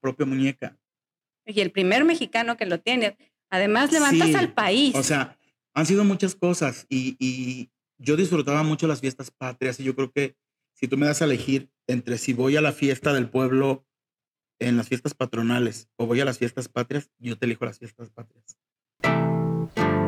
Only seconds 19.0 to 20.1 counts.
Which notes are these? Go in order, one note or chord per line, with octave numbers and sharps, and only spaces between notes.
C3 E3 A3 D5 E5
G2 D3 F3 A3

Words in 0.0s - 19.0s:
propia muñeca? Y el primer mexicano que lo tiene. Además, levantas al país. O sea, han sido muchas cosas y, y yo disfrutaba mucho las fiestas patrias y yo creo que si tú me das a elegir entre si voy a la fiesta del pueblo en las fiestas patronales o voy a las fiestas patrias, yo te elijo las fiestas patrias.